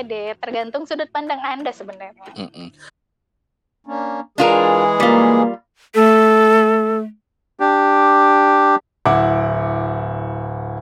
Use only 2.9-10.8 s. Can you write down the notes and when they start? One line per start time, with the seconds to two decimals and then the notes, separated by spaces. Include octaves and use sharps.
3.87 A#3 C#4 D4
4.38 E3 G#3 D4 F4 G#4 A#4
5.00 G3 A#3 F4
5.95 A3 A4
7.60 D4 G4
9.06 D1 E4 F#5 D6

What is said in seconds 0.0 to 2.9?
deh, tergantung sudut pandang Anda sebenarnya. Mm -mm.